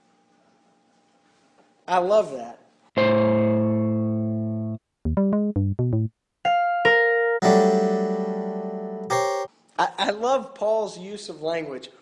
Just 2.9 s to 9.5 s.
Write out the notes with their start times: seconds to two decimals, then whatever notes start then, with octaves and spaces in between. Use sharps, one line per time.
2.97 A2 C5 C#5
5.05 D#2
5.17 G3
5.33 G#3
5.56 G2
5.79 B2
5.93 A2
6.45 F5
6.85 A#4
7.42 F#3 G3 A3 D4
9.10 G4 A#4 C5 C#5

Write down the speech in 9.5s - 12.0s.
I, I, love Paul's use of language.